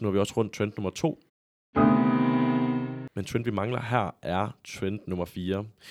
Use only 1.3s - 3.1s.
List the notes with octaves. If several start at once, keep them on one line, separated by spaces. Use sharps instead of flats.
D2 C3 D#3 B3 D#6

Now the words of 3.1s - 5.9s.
Men trend, vi mangler her, er trend nummer 4.